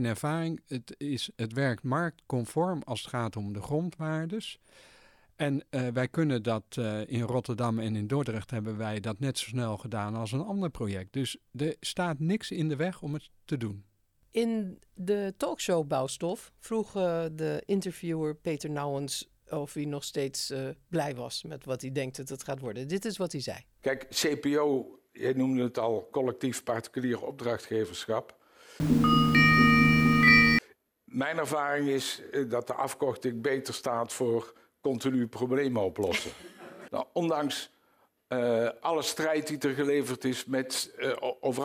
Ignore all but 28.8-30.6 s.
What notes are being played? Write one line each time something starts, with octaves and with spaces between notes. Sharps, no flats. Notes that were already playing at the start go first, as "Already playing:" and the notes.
Already playing: D#3 D4
A#3
D#6
D#3
D#3 A#6 D7
A#3
D#3
A#3
B6
A#3 A#6 D7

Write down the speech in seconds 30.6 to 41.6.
Mijn ervaring is eh, dat de afkorting beter staat voor continu problemen oplossen. nou, ondanks uh, alle strijd die er geleverd is met, uh, over